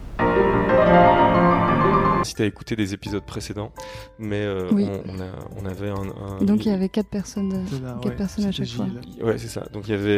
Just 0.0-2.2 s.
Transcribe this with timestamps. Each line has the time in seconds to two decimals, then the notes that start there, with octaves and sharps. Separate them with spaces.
0.19 A#1 A#4
0.36 G3
0.53 A#1
0.69 A#1 C5
0.78 D#5
0.82 D5
0.86 F3
0.93 F5
1.02 A#1 A#5
1.18 A1 A#5
1.34 F3 C6
1.51 A1 D6
1.68 D#2 D6
1.81 C6
1.85 G3
1.93 D6
2.05 C6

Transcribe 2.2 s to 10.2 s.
si tu as écouté des épisodes précédents, mais euh, Oui. on, on, a, on avait un, un- donc il y avait quatre personnes. euh, là, Quatre ouais, personnes à chaque fois. Ouais, c'est ça. Donc il y avait